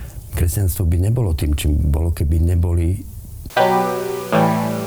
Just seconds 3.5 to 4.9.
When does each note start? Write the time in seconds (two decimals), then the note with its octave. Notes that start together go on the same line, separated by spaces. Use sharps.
3.56 B2 F#3 G4 B4
4.32 A2 E3 G3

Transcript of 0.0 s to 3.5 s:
Kresťanstvo by nebolo tým, čím bolo, keby neboli